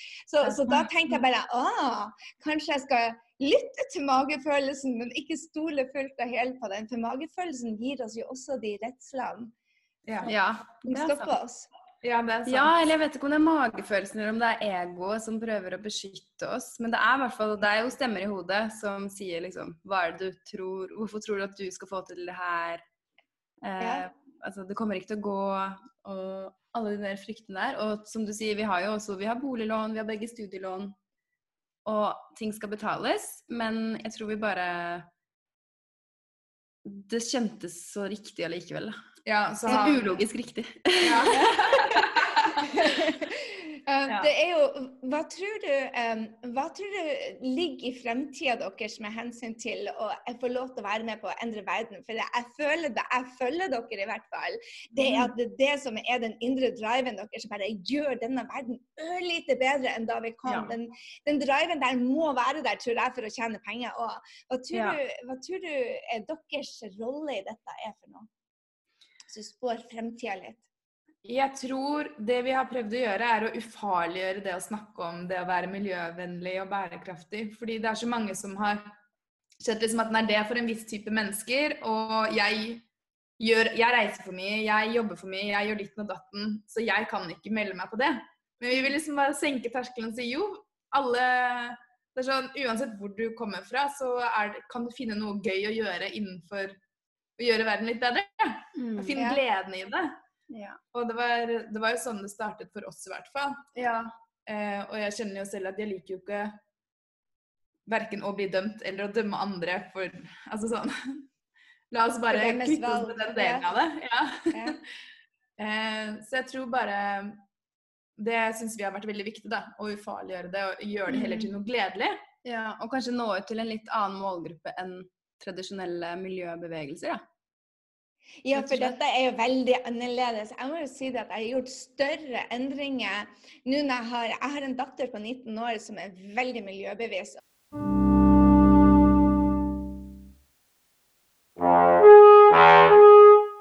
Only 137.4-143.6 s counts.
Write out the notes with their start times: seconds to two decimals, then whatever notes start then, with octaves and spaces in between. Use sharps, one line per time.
137.76 C2 D4
141.59 F2
142.00 G#4
142.50 E2
142.88 G#4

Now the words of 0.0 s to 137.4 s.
Så, så, da tenkte jeg bare ah, kanskje jeg skal lytte til magefølelsen, men ikke stole fullt og helt på den. For magefølelsen gir oss jo også de redslene ja. ja som stopper oss. Ja, ja, eller jeg vet ikke om det er magefølelsen eller om det er egoet som prøver å beskytte oss. Men det er, fall, det er jo stemmer i hodet som sier liksom Hva er det du tror Hvorfor tror du at du skal få til det her? Eh, ja. Altså, det kommer ikke til å gå. Og alle de der fryktene der. Og som du sier, vi har jo også vi har boliglån, vi har begge studielån og ting skal betales, men jeg tror vi bare Det kjentes så riktig allikevel, da. Ja, så. Ulogisk riktig. Ja. Ja. Det er jo hva tror, du, um, hva tror du ligger i fremtida deres med hensyn til å få lov til å være med på å endre verden? For jeg føler, det, jeg følger dere i hvert fall. Det er at det, det som er den indre driven deres, som bare gjør denne verden ørlite bedre enn da vi kom. Ja. Den, den, driven der må være der, tror jeg, for å tjene penger òg. Hva, ja. hva, tror du er deres rolle i dette er for noe? Hvis du spår fremtida litt. Jeg tror det vi har prøvd å gjøre, er å ufarliggjøre det å snakke om det å være miljøvennlig og bærekraftig. Fordi det er så mange som har sett liksom at den er det for en viss type mennesker. Og jeg, gjør, jeg reiser for mye, jeg jobber for mye, jeg gjør ditten og datten. Så jeg kan ikke melde meg på det. Men vi vil liksom bare senke terskelen og si jo, alle det er sånn, Uansett hvor du kommer fra, så er, kan du finne noe gøy å gjøre innenfor å gjøre verden litt bedre. Mm, Finn ja. gleden i det. Ja. Og det var, det var, jo sånn det startet for oss, i hvert fall. Ja. Eh, og jeg kjenner jo selv at jeg liker jo ikke verken å bli dømt eller å dømme andre for Altså sånn La oss bare kvitte oss med den delen av det. Ja. eh, så jeg tror bare Det syns vi har vært veldig viktig, da. Å ufarliggjøre det og gjøre det heller til noe gledelig. Ja, Og kanskje nå ut til en litt annen målgruppe enn tradisjonelle miljøbevegelser. da. Ja, for dette er jo veldig annerledes. Jeg må jo si at jeg har gjort større endringer nå når jeg har Jeg har en datter på 19 år som er veldig miljøbevisst.